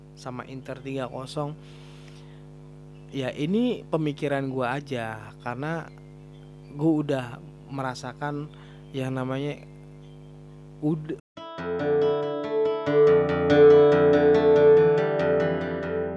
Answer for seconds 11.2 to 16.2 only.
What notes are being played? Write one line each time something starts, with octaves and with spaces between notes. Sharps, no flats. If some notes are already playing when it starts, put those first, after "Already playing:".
E4
F2
D3
E4
E4
A3
E4
D3
F2
F2
D3
E4
F2
D3
A3
D3
E3
G3
F2
E3
G3
F2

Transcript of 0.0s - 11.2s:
sama Inter 3-0 ya ini pemikiran gue aja karena gue udah merasakan yang namanya udah